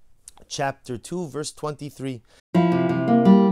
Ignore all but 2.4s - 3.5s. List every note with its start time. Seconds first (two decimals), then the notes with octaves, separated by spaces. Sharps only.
2.54 F3 E4
2.72 C3
2.89 C3
3.08 A#3
3.25 G3